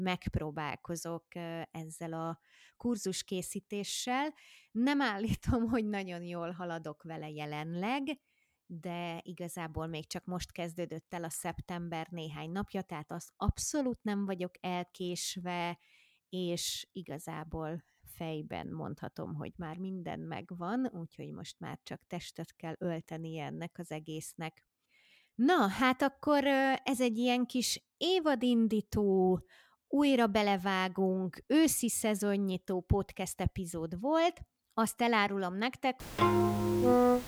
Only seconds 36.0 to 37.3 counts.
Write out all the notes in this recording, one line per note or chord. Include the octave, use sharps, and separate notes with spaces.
G#2 F4
B3